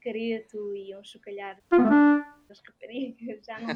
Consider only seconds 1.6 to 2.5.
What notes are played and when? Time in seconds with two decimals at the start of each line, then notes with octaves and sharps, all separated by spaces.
1.72 F4
1.78 B3
1.84 A3
1.90 D4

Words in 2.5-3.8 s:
as raparigas, já não